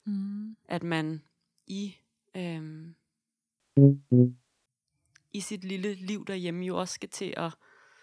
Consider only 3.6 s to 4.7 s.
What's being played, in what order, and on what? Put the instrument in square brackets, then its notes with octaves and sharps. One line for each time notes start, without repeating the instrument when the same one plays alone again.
[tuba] C#3
B2